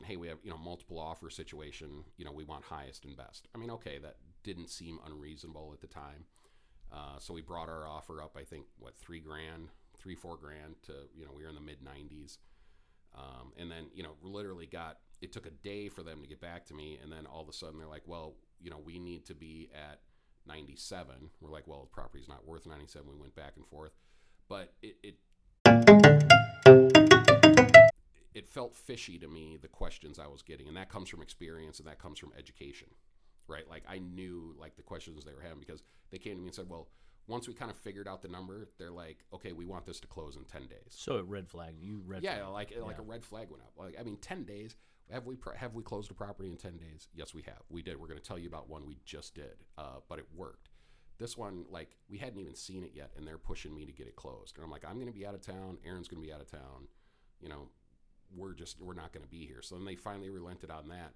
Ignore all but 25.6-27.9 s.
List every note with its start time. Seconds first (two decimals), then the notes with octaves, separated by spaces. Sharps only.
25.66 A#2
25.88 G#3
26.04 D3
26.30 F5
26.66 C3
26.95 D#4
27.11 F#4
27.28 D5
27.43 D#4
27.58 B3
27.74 E5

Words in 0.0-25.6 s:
Hey, we have, you know, multiple offer situation. You know, we want highest and best. I mean, okay, that didn't seem unreasonable at the time. Uh, so we brought our offer up, I think, what, three grand, three, four grand to, you know, we were in the mid 90s. Um, and then, you know, literally got, it took a day for them to get back to me. And then all of a sudden they're like, well, you know, we need to be at 97. We're like, well, the property's not worth 97. We went back and forth. But it, it,